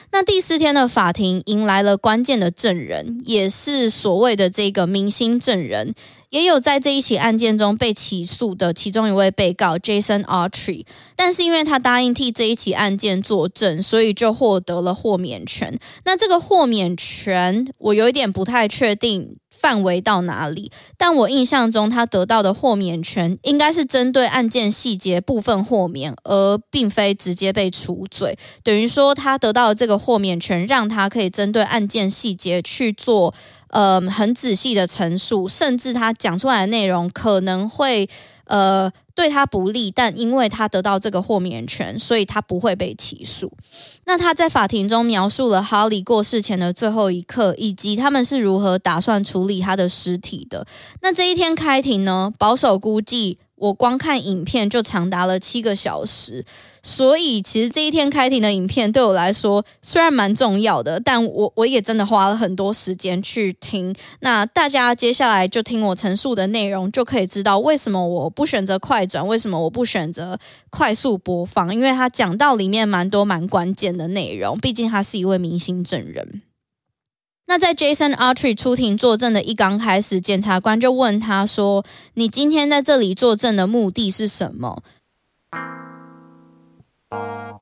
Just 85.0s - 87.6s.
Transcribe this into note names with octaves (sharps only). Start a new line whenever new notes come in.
E3 A#3 C4
G#2 A#3 A#4